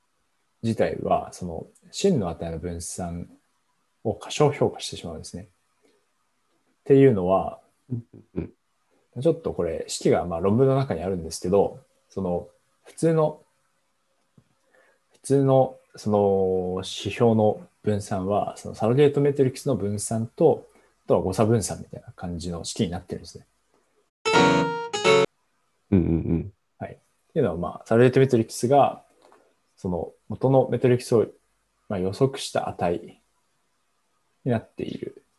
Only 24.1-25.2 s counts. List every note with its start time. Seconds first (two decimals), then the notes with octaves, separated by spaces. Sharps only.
24.26 A4
24.34 E2 C#3 F#3 A#4
24.94 G#4
25.05 C#3 F#3 A4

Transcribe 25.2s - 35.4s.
うんうんうん。っていうのは、まあ、サロゲートメトリックスが、その元のメトリックスをまあ予測した値になっている